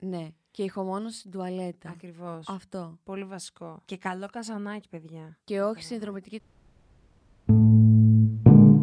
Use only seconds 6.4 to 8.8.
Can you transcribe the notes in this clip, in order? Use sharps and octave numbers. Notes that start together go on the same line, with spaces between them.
A2
A#2 D3 G#3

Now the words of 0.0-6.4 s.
Ναι. Και ηχομόνωση στην τουαλέτα. Ακριβώς. Αυτό. Πολύ βασικό. Και καλό καζανάκι, παιδιά. Και όχι συνδρομητική